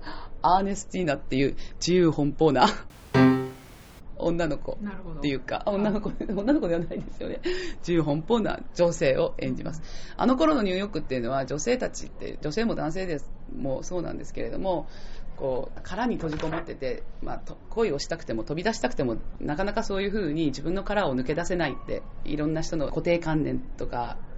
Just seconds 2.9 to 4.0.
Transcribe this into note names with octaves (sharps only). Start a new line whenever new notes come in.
C3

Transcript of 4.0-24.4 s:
女の子っていうか、女の子、女の子ではないですよね。自由奔放な女性を演じます。あの頃のニューヨークっていうのは女性たちって、女性も男性です、もうそうなんですけれども、こう殻に閉じこもってて、まあ、と恋をしたくても飛び出したくてもなかなかそういうふうに自分の殻を抜け出せないっていろんな人の固定観念とか、